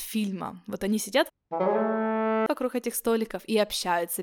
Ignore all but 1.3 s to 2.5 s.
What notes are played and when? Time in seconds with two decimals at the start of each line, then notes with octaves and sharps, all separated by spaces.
1.52 E3
1.60 F#3
1.67 G#3
1.74 A3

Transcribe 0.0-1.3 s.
фильма. Вот они сидят